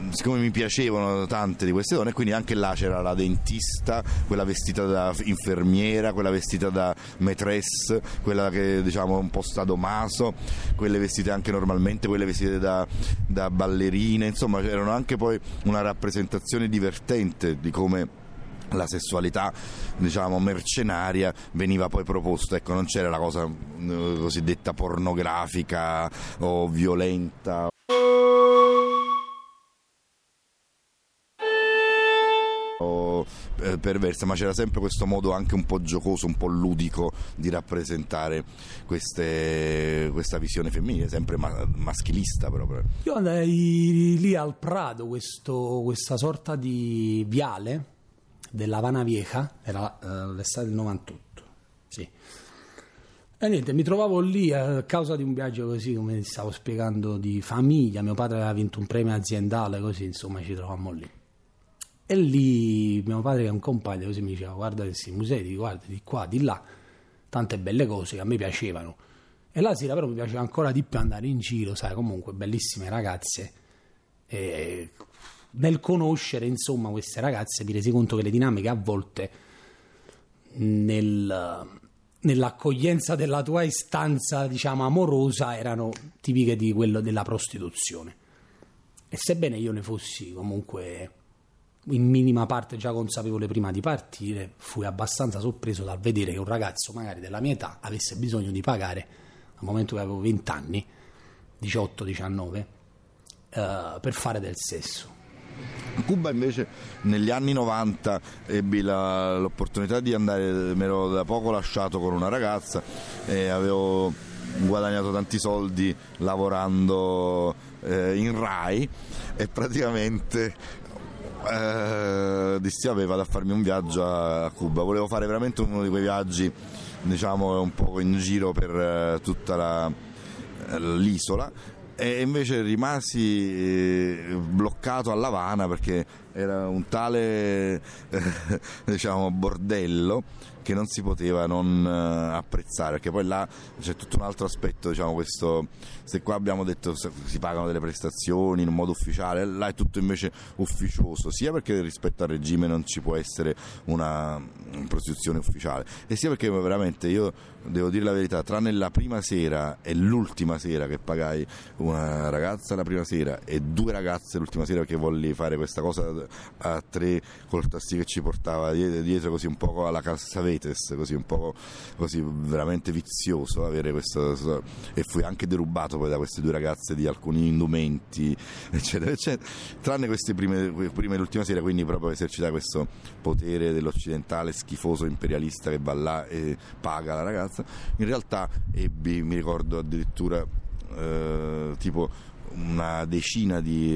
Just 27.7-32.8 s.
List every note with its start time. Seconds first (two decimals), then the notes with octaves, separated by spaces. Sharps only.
27.90 B3 C#6
31.41 A4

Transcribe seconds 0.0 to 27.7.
siccome mi piacevano tante di queste donne, quindi anche là c'era la dentista, quella vestita da infermiera, quella vestita da maîtresse, quella che diciamo un po' stadomaso, quelle vestite anche normalmente, quelle vestite da, da ballerine, insomma c'erano anche poi una rappresentazione divertente di come la sessualità diciamo mercenaria veniva poi proposta ecco non c'era la cosa eh, cosiddetta pornografica o violenta